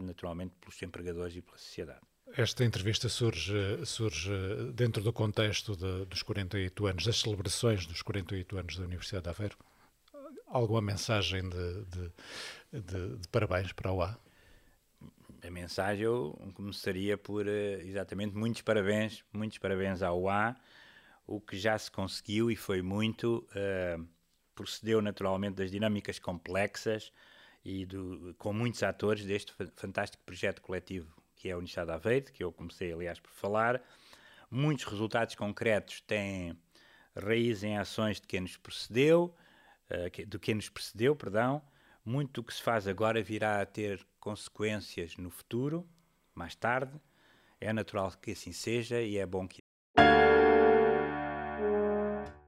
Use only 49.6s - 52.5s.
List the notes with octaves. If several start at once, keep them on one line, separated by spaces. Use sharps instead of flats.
D2 A#3 G4 A4 F5 G#6
G#3 G#4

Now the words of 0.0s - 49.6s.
naturalmente pelos empregadores e pela sociedade. Esta entrevista surge, surge dentro do contexto de, dos 48 anos, das celebrações dos 48 anos da Universidade de Aveiro. Alguma mensagem de, de, de, parabéns para a UA? A mensagem eu começaria por eh, exatamente muitos parabéns, muitos parabéns à UA. O que já se conseguiu e foi muito, uh, procedeu naturalmente das dinâmicas complexas e do, com muitos atores deste fantástico projeto coletivo que é a Universidade de que eu comecei, aliás, por falar. Muitos resultados concretos têm raiz em ações de quem nos precedeu, uh, do que nos precedeu, perdão. Muito do que se faz agora virá a ter consequências no futuro, mais tarde. É natural que assim seja e é bom que